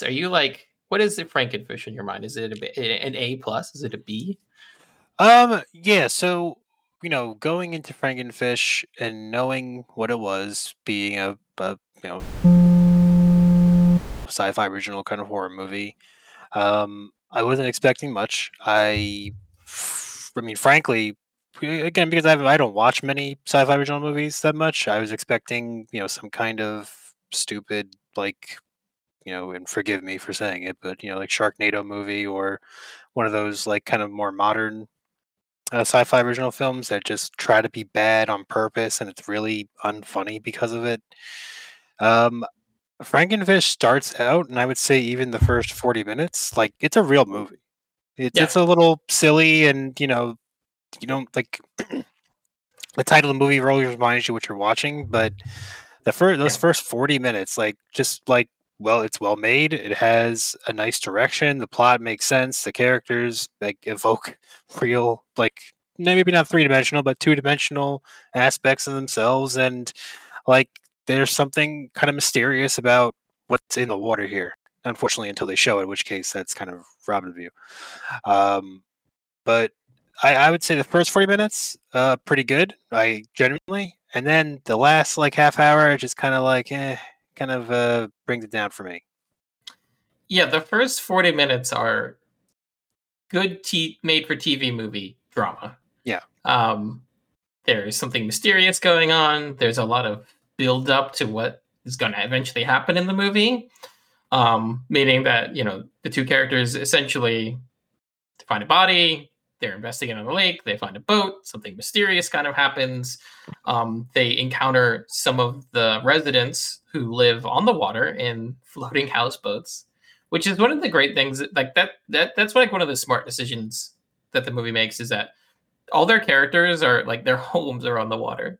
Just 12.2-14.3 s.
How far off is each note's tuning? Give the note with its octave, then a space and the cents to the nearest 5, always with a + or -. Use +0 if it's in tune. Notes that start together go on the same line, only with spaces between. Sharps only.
F3 +10